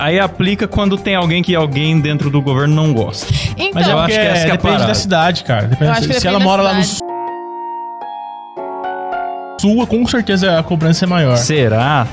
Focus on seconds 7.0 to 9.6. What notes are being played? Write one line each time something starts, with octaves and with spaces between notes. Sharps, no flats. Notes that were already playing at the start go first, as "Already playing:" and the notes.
Already playing: A#3 D4 F4
A#5
A#5
G#5
F#3 A3 C#4
F#5
F5